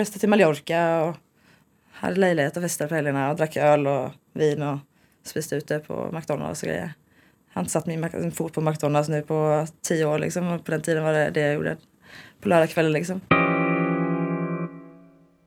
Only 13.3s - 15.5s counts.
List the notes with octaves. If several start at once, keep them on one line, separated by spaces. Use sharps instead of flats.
E3 F3 C#4 G4 D#5